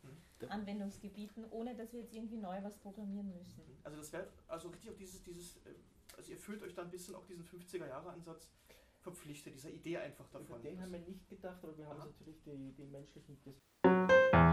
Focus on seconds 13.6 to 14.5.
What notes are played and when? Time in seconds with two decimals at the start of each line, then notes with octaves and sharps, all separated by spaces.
13.84 F#3
14.09 C5
14.33 E2